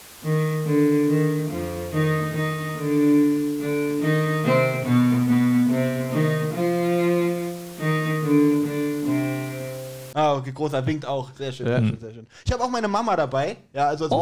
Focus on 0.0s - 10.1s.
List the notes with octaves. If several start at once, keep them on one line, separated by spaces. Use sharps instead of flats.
D#3
D3
D#3
F2 F3
D#3 D#4
D#3 D#4
D3 D4
D3 D4
D#3 D#4
C3 C4
B2 B3
B2 B3
C3 C4
D#3 D#4
F3 F4
D#3 D#4
D3 D4
D3 D4
C3 C4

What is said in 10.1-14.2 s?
Ah, okay, großer winkt auch. Sehr schön, sehr schön, sehr schön. Ich habe auch meine Mama dabei. Ja, also als Oh.